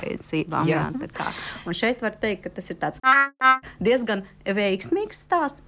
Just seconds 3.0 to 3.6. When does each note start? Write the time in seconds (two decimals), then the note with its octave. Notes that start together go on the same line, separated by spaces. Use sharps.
3.05 C4
3.13 C#4
3.42 C4